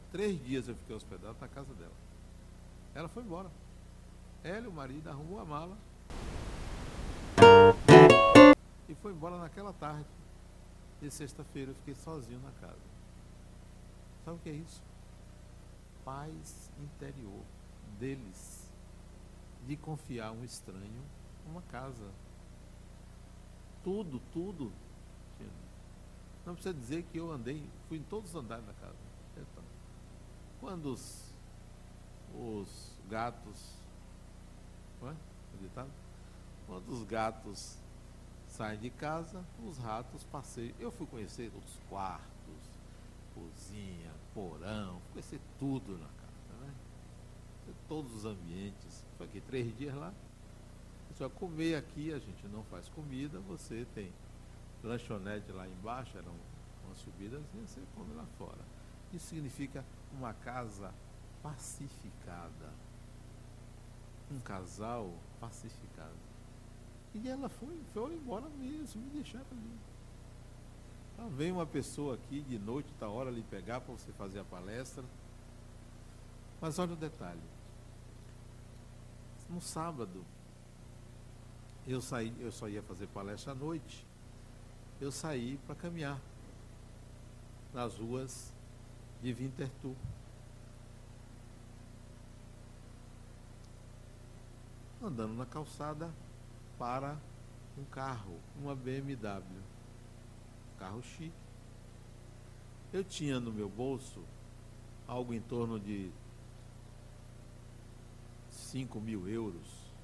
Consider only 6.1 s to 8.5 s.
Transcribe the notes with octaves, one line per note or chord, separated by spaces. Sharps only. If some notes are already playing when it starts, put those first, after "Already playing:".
G2 A#4
D3 E3 F#4
C#5
D4 C5 C#5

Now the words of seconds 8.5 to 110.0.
e foi embora naquela tarde. E sexta-feira eu fiquei sozinho na casa. Sabe o que é isso? Paz interior deles de confiar um estranho uma casa. Tudo, tudo. Não precisa dizer que eu andei, fui em todos os andares da casa. Então, quando os, os gatos. Não é? Quando os gatos saem de casa, os ratos passeiam. Eu fui conhecer os quartos, cozinha, porão, fui conhecer tudo na casa? Todos os ambientes. Fiquei três dias lá. Vai comer aqui, a gente não faz comida, você tem lanchonete lá embaixo, era uma subida você come lá fora. Isso significa uma casa pacificada. Um casal pacificado. E ela foi, foi embora mesmo, me deixaram ali. Então vem uma pessoa aqui de noite, tá hora lhe pegar para você fazer a palestra. Mas olha o detalhe. No sábado, eu saí, eu só ia fazer palestra à noite. Eu saí para caminhar nas ruas de Winterthur. Andando na calçada, para um carro, uma BMW. Carro chique. Eu tinha no meu bolso algo em torno de 5 mil euros